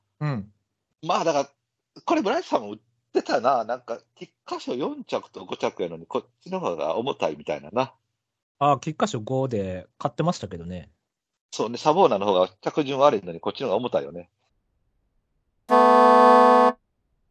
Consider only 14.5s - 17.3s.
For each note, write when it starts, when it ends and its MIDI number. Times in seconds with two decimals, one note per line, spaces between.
15.70 16.69 57
15.70 16.69 59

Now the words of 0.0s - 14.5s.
うん。まあだから、これ、ブライトさんも売っ てたな、なんか、菊花賞4着と5着やのに、こっちの方が重たいみたいなな。あ、菊花賞5で買ってましたけどね。そうね、サボーナの方が着順悪いのに、こっちの方が重たいよね。